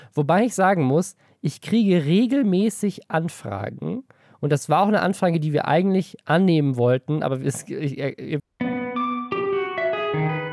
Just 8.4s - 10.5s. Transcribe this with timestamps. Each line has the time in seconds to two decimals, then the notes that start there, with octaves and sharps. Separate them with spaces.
8.61 B3
8.96 D6
9.32 G4
9.53 F#4
9.78 E5
9.93 G#4
10.14 D#3
10.29 B4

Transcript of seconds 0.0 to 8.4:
Wobei ich sagen muss, ich kriege regelmäßig Anfragen. Und das war auch eine Anfrage, die wir eigentlich annehmen wollten, aber es, ich, ihr